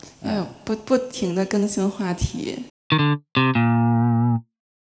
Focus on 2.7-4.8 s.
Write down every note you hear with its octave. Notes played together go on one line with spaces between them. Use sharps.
D#3
D3
C3
A#2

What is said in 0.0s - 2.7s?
要有不不停的更新话题。